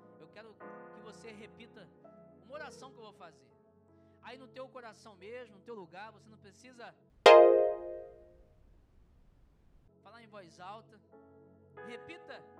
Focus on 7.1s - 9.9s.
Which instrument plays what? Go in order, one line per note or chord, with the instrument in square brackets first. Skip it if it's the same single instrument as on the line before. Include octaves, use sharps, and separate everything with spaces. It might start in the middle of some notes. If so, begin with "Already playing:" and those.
[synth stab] F4 G#4 A#4 C5 D#5